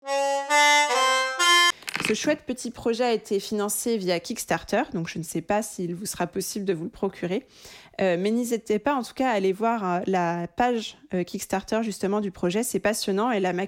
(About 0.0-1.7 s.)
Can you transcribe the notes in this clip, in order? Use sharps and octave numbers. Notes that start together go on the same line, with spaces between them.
C#4
D4
B3
C4
F4